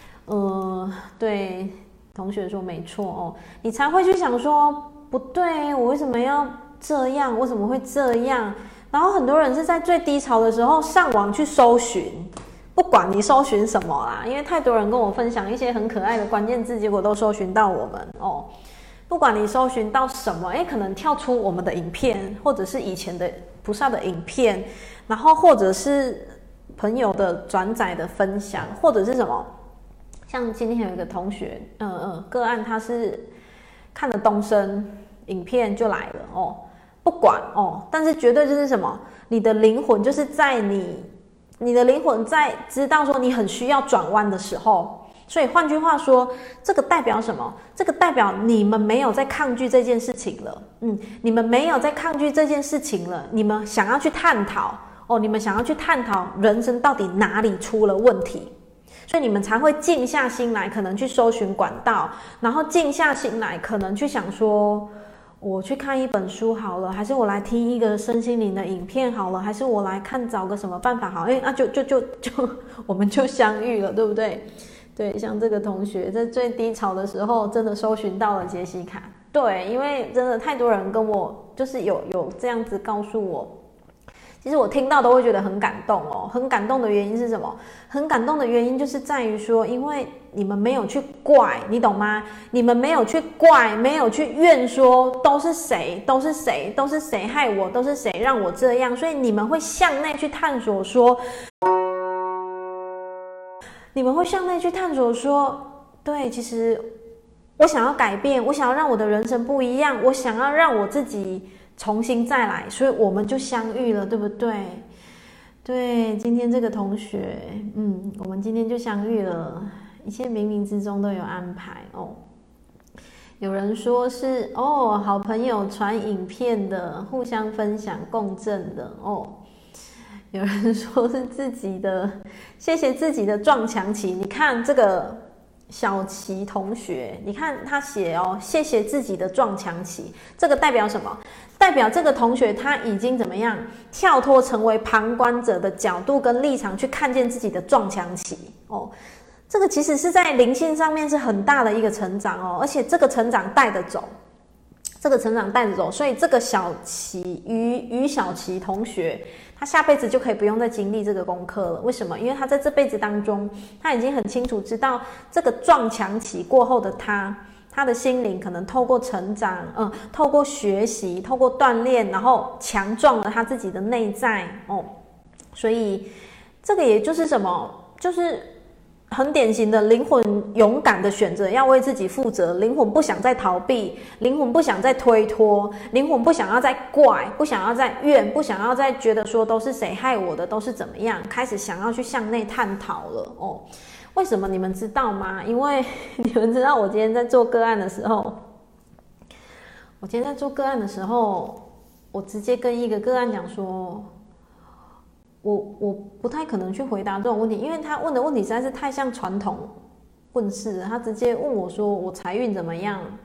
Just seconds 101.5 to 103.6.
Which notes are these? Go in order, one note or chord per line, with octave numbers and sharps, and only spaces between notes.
F#3 F#4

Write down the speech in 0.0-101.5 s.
呃，对同学说没错哦，你才会去想说不对，我为什么要？这样为什么会这样？然后很多人是在最低潮的时候上网去搜寻，不管你搜寻什么啦，因为太多人跟我分享一些很可爱的关键字，结果都搜寻到我们哦。不管你搜寻到什么，诶，可能跳出我们的影片，或者是以前的菩萨的影片，然后或者是朋友的转载的分享，或者是什么，像今天有一个同学，嗯嗯，个案他是看了东升影片就来了哦，不管哦，但是绝对就是什么，你的灵魂就是在你，你的灵魂在知道说你很需要转弯的时候，所以换句话说，这个代表什么？这个代表你们没有在抗拒这件事情了，嗯，你们没有在抗拒这件事情了，你们想要去探讨哦，你们想要去探讨人生到底哪里出了问题。所以你们才会静下心来，可能去搜寻管道，然后静下心来，可能去想说，我去看一本书好了，还是我来听一个身心灵的影片好了，还是我来看找个什么办法好？哎，那就就就就我们就相遇了，对不对？对，像这个同学在最低潮的时候，真的搜寻到了杰西卡。对，因为真的太多人跟我就是有有这样子告诉我。其实我听到都会觉得很感动哦，很感动的原因是什么？很感动的原因就是在于说，因为你们没有去怪，你懂吗？你们没有去怪，没有去怨说都是谁，都是谁，都是谁害我，都是谁让我这样，所以你们会向内去探索说，